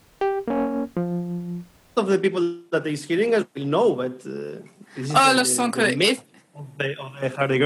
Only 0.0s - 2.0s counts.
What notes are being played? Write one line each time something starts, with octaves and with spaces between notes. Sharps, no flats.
G4
A#3 C#4
F3